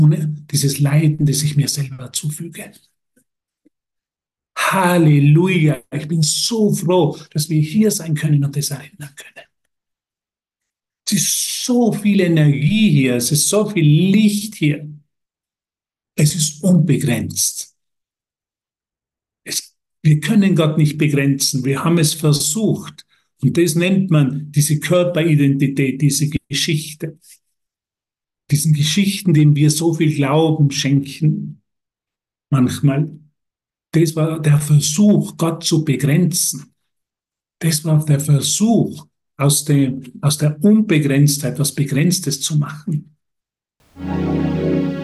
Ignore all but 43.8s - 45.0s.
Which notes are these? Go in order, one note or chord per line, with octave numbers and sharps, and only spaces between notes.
E2 D#3 F#3 C#4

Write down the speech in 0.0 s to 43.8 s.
dieses Leiden, das ich mir selber zufüge. Halleluja. Ich bin so froh, dass wir hier sein können und das erinnern können. Es ist so viel Energie hier, es ist so viel Licht hier. Es ist unbegrenzt. Es, wir können Gott nicht begrenzen, wir haben es versucht. Und das nennt man diese Körperidentität, diese Geschichte. Diesen Geschichten, denen wir so viel Glauben schenken, manchmal. Das war der Versuch, Gott zu begrenzen. Das war der Versuch, aus, dem, aus der Unbegrenztheit was Begrenztes zu machen.